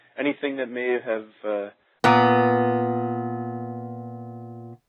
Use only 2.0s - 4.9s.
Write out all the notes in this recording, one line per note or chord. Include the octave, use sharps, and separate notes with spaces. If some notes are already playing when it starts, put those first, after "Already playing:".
A#2 B3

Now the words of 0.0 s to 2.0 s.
anything that may have uh,